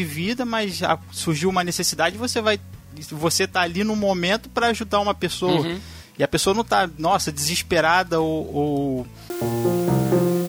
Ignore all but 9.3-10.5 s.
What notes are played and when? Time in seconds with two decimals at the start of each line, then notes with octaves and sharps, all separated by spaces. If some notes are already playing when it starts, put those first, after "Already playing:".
Already playing: F4
9.41 A#2
9.65 F3
9.88 C2
10.12 F3